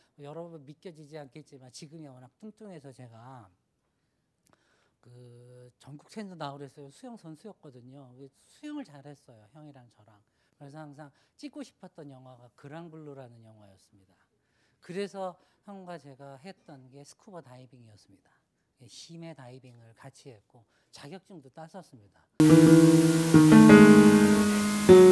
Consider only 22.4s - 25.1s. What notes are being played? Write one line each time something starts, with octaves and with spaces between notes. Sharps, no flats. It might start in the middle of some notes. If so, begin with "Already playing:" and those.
Already playing: D#3
E3
E3
D#3
A3
G#3
F#3